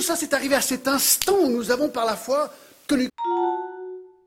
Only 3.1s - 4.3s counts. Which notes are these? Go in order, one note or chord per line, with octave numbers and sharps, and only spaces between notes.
A#5
F4
F#5
A5
F#4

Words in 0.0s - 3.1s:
ça, c'est arrivé à cet instant où nous avons par la foi connu